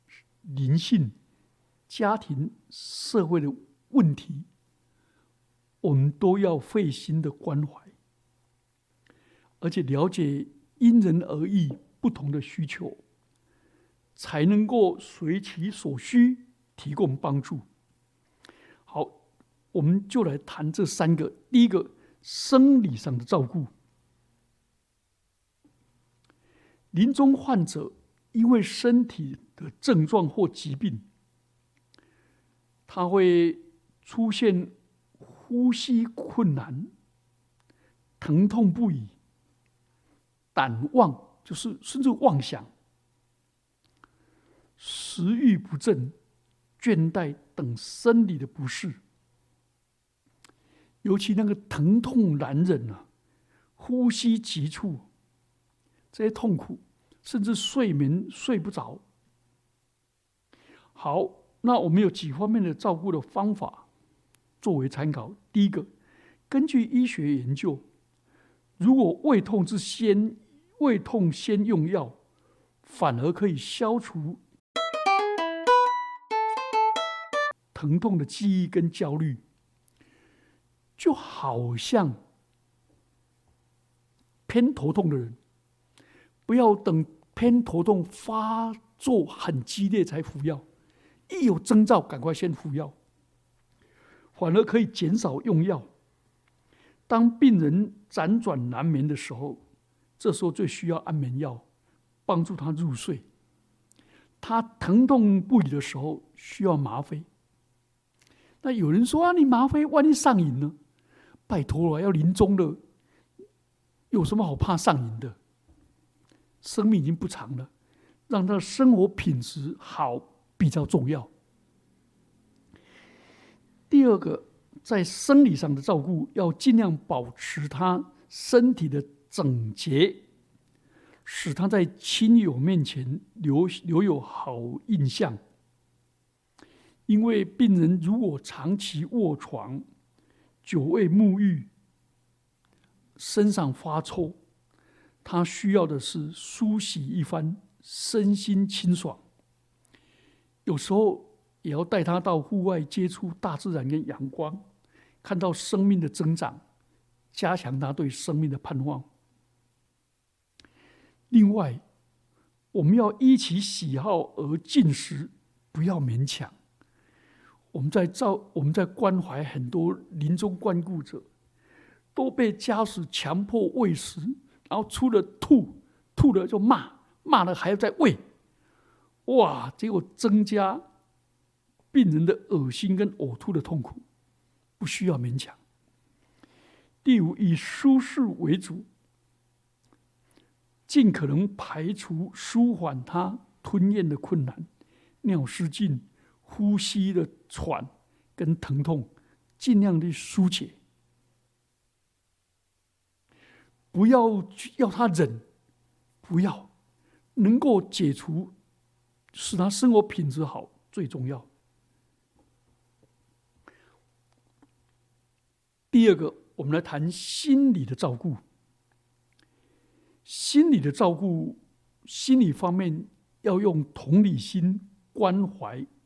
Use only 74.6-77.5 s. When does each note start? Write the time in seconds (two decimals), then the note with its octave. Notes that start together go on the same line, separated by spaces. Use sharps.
74.76 E5
74.94 D#5
75.06 G4
75.19 G#4
75.38 E4
75.67 B4
75.86 B5
76.31 A4
76.57 C5
76.73 A4
76.96 E5
77.33 D5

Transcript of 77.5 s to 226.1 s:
疼痛的记忆跟焦虑，就好像偏头痛的人，不要等偏头痛发作很激烈才服药，一有征兆赶快先服药，反而可以减少用药。当病人辗转难眠的时候，这时候最需要安眠药，帮助他入睡。他疼痛不已的时候需要麻啡。那有人说啊，你麻啡万一上瘾呢？拜托了，要临终了，有什么好怕上瘾的？生命已经不长了，让他的生活品质好比较重要。第二个，在生理上的照顾，要尽量保持他身体的整洁。使他在亲友面前留留有好印象。因为病人如果长期卧床、久未沐浴、身上发臭，他需要的是梳洗一番，身心清爽。有时候也要带他到户外接触大自然跟阳光，看到生命的增长，加强他对生命的盼望。另外，我们要依其喜好而进食，不要勉强。我们在照我们在关怀很多临终关顾者，都被家属强迫喂食，然后出了吐，吐了就骂，骂了还要再喂，哇！结果增加病人的恶心跟呕吐的痛苦，不需要勉强。第五，以舒适为主。尽可能排除、舒缓他吞咽的困难、尿失禁、呼吸的喘跟疼痛，尽量的疏解，不要要他忍，不要能够解除，使他生活品质好最重要。第二个，我们来谈心理的照顾。心理的照顾，心理方面要用同理心、关怀、